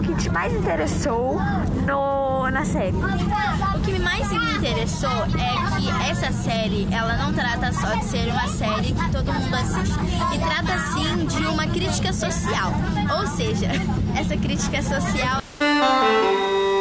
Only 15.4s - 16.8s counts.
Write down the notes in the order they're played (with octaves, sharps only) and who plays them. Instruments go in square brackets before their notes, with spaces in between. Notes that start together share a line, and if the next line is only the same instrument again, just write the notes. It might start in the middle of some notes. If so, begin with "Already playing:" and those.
[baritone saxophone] D4
C4
A3
G3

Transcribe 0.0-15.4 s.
que te mais interessou no, na série? O que mais me interessou é essa série, ela não trata só de ser uma série que todo mundo assiste, e trata sim de uma crítica social. Ou seja, essa crítica social,